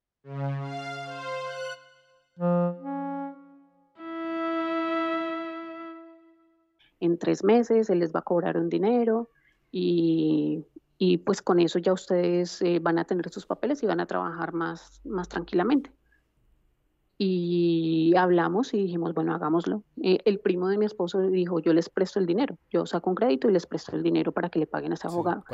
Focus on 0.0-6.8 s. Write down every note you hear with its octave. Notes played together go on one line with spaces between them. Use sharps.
C#3
F5
C5
F#6
F3
C#4
E4 E5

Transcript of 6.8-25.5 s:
en tres meses, él les va a cobrar un dinero, y, y pues con eso ya ustedes eh, van a tener sus papeles y van a trabajar más, más tranquilamente. Y hablamos y dijimos, bueno, hagámoslo. Eh, el primo de mi esposo dijo, yo les presto el dinero, yo saco un crédito y les presto el dinero para que le paguen a ese abogado.